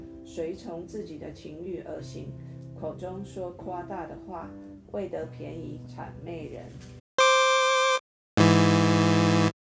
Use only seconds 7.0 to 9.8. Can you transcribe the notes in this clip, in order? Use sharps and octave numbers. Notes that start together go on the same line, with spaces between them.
C5 D6
G#2 E3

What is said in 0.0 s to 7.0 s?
随从自己的情欲而行，口中说夸大的话，为得便宜谄媚人。